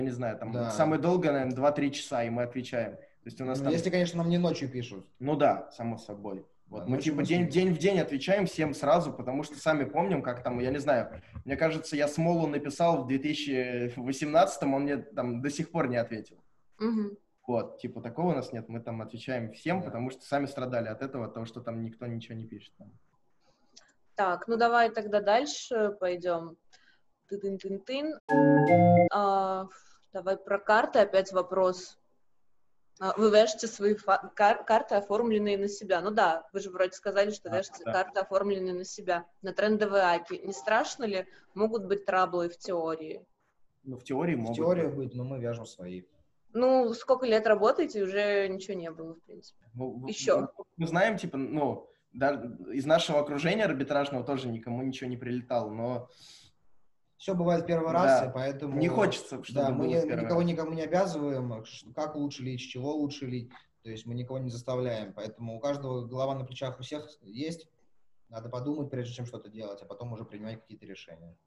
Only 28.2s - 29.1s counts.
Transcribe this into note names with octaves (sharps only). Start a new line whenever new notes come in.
D3 C4 D4 C#5
A2 F3 F5